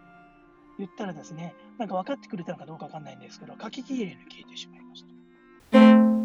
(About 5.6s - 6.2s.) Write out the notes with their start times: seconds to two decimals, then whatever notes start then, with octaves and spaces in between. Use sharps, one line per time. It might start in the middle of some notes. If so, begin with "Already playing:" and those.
5.73 A3 C4